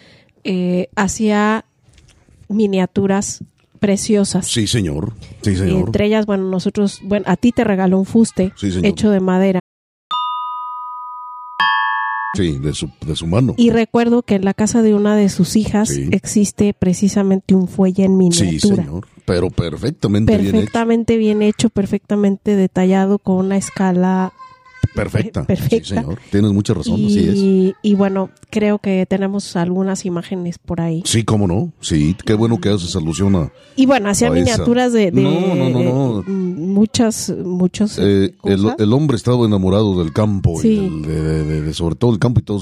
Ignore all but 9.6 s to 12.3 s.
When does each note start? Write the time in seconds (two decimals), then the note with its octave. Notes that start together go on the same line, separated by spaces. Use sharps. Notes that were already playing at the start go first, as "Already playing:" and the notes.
10.11 B5 D#6
11.60 A5 B5 C#6 G#6 A6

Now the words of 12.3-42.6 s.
Sí, de su, de su mano. Y recuerdo que en la casa de una de sus hijas Sí. existe precisamente un fuelle en Sí, miniatura. señor. Pero perfectamente bien hecho. perfectamente bien hecho, perfectamente detallado, con una escala Perfecta. perfecta. Sí, señor. Tienes mucha razón, así es. y, y bueno, creo que tenemos algunas imágenes por ahí. Sí, cómo no. Sí, qué bueno que haces alusión a Y bueno, hacía miniaturas de, de- No, no, no, no. mm, muchas, muchos eh, el, cosas. el hombre estaba enamorado del campo, y del- de, sobre todo el campo y todas